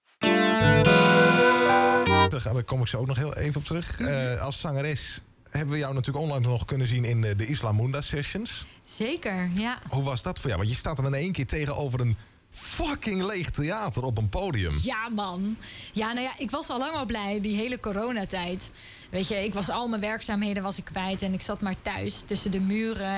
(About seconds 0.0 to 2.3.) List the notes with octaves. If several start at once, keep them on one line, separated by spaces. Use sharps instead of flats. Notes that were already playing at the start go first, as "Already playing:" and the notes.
G3 A3 D4 F4
G#1 D3 B4 F#6
E3 F#3 G#3 B3 F4
D5 G5
F#2 D#4 G4 A#4 B5